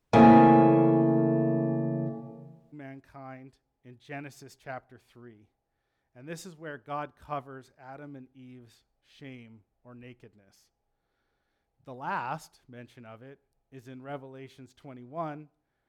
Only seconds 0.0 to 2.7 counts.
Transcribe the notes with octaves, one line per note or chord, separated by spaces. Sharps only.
C#3 E3 A3 A#3 C4 G#5